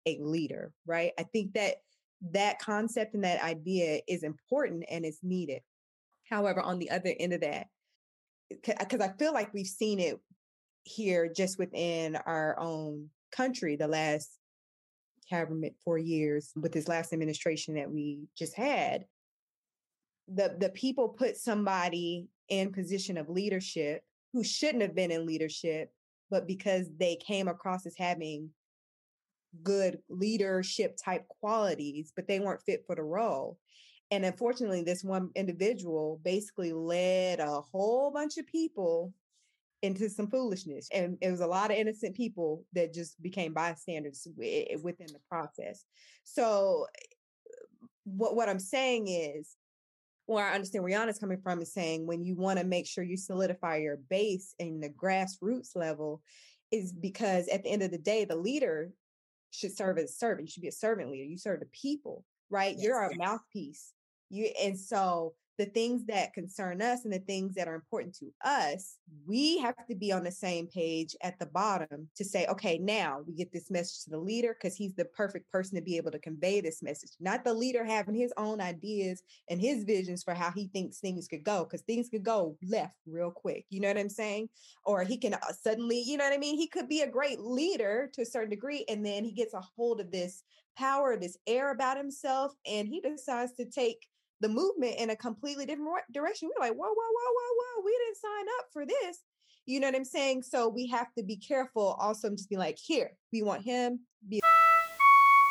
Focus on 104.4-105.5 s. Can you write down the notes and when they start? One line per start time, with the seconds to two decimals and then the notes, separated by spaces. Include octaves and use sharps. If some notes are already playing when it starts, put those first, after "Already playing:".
104.43 E5
105.00 C#6